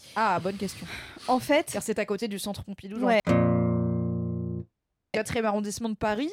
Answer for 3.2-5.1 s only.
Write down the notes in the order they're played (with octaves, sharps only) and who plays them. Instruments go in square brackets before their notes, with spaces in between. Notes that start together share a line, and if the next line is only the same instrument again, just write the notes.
[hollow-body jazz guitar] F2 A#2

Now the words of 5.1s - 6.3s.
le 4e arrondissement de Paris.